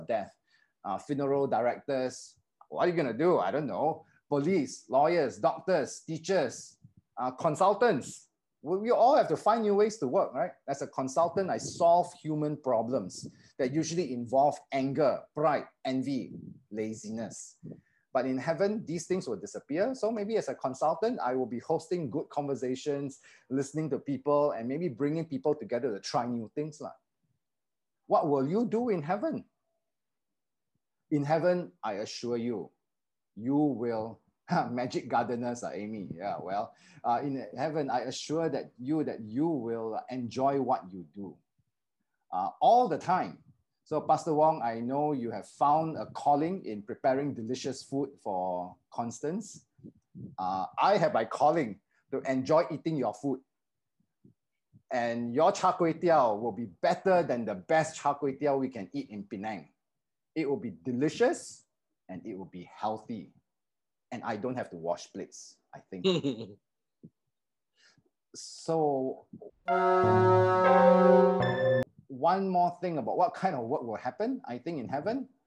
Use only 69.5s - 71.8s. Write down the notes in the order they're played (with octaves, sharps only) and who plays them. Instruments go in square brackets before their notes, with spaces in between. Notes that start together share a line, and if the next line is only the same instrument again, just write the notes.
[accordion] F#3 [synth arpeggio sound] F5
[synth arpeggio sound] A2
G4 C5 C#5
B2 C5 A6